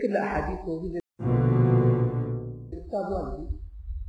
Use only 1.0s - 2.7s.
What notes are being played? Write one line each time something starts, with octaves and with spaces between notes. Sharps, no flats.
A#1 B2 D3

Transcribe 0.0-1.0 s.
كلها أحاديث موجودة